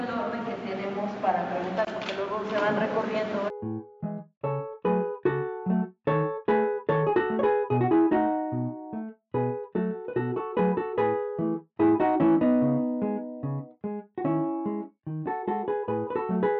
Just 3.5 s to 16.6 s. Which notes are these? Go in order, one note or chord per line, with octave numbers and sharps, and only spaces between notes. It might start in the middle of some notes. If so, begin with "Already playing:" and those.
Already playing: G#4 B4
A2
E3 G#3
C#3 A4 C#5
F#3 A3 G#4 B4
C#3 F#4 A4
F#3 A3
D#3 A4 C#5
A3 G#4 B4
D#3 A4 C#5
G#4
F#4 A4
A3
C#5
G#4 B4
B2 G#4
F#4
E4 G#4
A3 D#4 F#4
B2
A3
B2 G#4 B4
F#3 A3 F#4 A4
B4
B2 F#4 A4
F#4 A4
F#3 A3 G#4 B4
F#4 A4
A2 G#4 B4
E3 A3
A2 E4 G#4
D#4 F#4
E3 A3 C#4 E4
B3 D#4
C#3
G#3
C#3
G#3
F#4
D#3 C#4 E4
G#3
D#3
F#4 A4
G#3 F#4 A4
G#4 B4
A2 G#4 B4
B4
F#4 A4
F#3 A3
G#4 B4